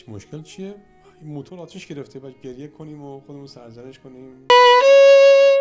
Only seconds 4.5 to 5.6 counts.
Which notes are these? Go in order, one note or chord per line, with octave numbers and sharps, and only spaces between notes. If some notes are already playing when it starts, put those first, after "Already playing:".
Already playing: B4
C#5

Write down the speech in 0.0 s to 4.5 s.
مشکل چیه؟ موتور آتیش گرفته و گریه کنیم و خودمون سرزنش کنیم.